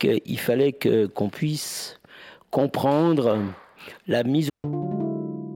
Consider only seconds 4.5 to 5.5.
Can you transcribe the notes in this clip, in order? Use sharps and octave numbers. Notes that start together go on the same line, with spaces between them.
D3
F4
F#3
G#3
E4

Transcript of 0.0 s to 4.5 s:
qu'il fallait que qu'on puisse comprendre la mise